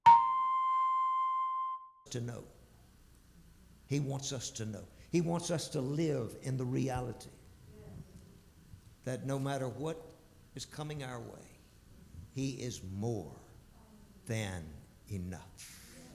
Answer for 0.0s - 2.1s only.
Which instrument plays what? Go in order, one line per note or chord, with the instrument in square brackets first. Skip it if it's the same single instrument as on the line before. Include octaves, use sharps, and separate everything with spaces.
[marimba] A#5 [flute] C6